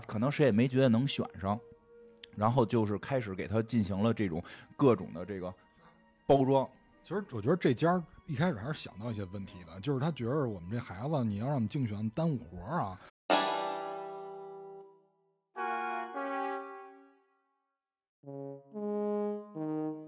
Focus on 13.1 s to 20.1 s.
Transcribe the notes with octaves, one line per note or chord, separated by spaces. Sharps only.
E3 G3 D4 G#5
A#3 F4 F#4 A#4 F5 G#5
C#4 G4
C#3
G#3
D#3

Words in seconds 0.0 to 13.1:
可能谁也没觉得能选上，然后就是开始给他进行了这种各种的这个包装。其实我觉得这家儿一开始还是想到一些问题的，就是他觉得我们这孩子你要让我们竞选耽误活儿啊。